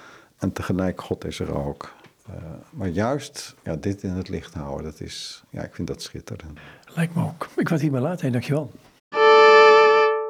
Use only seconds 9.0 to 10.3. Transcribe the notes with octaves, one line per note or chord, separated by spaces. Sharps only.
A4 D5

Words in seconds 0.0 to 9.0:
En tegelijk, God is er ook. Uh, maar juist ja, dit in het licht houden, dat is, ja, ik vind dat schitterend. Lijkt me ook. Ik wat hier maar laten, dankjewel.